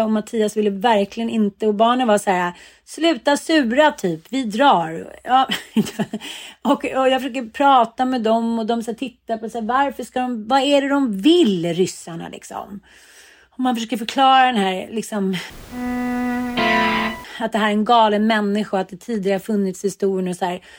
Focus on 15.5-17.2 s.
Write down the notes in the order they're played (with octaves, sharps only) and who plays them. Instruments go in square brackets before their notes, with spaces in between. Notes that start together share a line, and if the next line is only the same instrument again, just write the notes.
[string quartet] B3
[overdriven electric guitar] A3 F4 [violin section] B5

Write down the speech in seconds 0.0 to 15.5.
Och Mattias ville verkligen inte. Och barnen var så här, sluta sura typ, vi drar. Ja, och, och jag försöker prata med dem och de så tittar på så här, varför ska de, vad är det de vill ryssarna liksom? Om man försöker förklara den här, liksom,